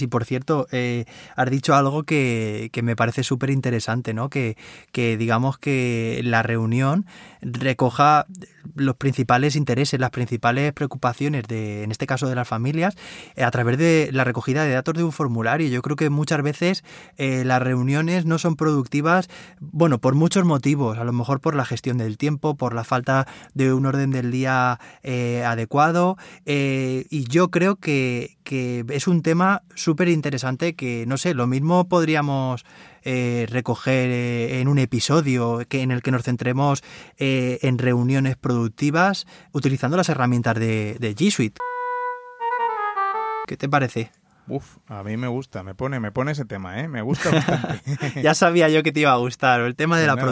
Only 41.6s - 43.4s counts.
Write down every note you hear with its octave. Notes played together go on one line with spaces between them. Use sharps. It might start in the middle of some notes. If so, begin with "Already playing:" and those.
Already playing: B4
A#4
B4
A#4
A4
G#4
G4
A4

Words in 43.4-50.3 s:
¿Qué te parece? Uf, a mí me gusta, me pone, me pone ese tema, ¿eh? Me gusta bastante. ya sabía yo que te iba a gustar, el tema de la Pues nada.